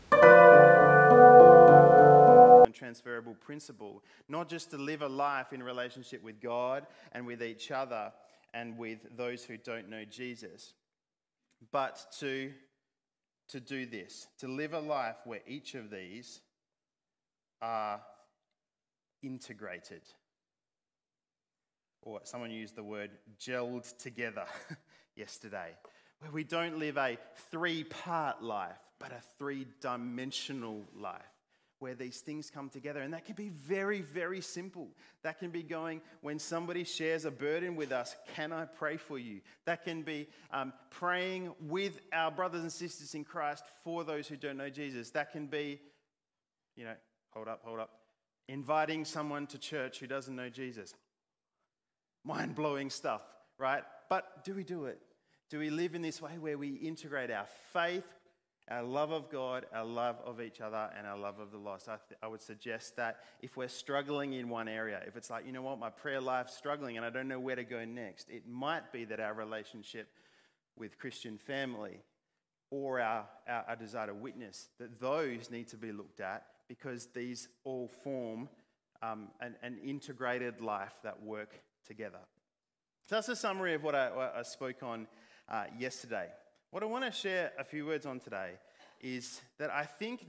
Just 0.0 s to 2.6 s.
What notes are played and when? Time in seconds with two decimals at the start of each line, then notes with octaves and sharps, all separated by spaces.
0.12 D5
0.22 F3 B4
0.52 D3
0.81 D3
1.10 B3
1.39 F3
1.68 D3
1.98 D3
2.27 B3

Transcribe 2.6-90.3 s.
and transferable principle, not just to live a life in relationship with God and with each other and with those who don't know Jesus, but to, to do this, to live a life where each of these are integrated or someone used the word gelled together yesterday, where we don't live a three part life, but a three dimensional life. Where these things come together. And that can be very, very simple. That can be going when somebody shares a burden with us, can I pray for you? That can be um, praying with our brothers and sisters in Christ for those who don't know Jesus. That can be, you know, hold up, hold up, inviting someone to church who doesn't know Jesus mind blowing stuff, right? But do we do it? Do we live in this way where we integrate our faith, our love of God, our love of each other, and our love of the lost? I, th- I would suggest that if we're struggling in one area, if it's like, you know what, my prayer life's struggling and I don't know where to go next, it might be that our relationship with Christian family or our, our, our desire to witness, that those need to be looked at because these all form um, an, an integrated life that work together. So that's a summary of what I, what I spoke on uh, yesterday. What I want to share a few words on today is that I think